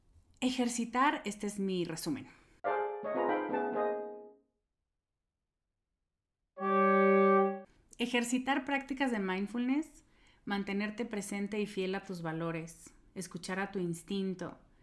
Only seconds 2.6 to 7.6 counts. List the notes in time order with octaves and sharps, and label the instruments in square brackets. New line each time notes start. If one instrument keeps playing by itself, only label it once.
[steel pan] G#4 A4 C5 D5 F5
A3 C#5 D#5
C4 F4 G#4 B4 A#5
D#4 A4 C5 F5 G5 B5
A3 B3 C#4 G#4 A5
A#3 G#4 C5 D#5
[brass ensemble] G3 C#5 [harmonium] G4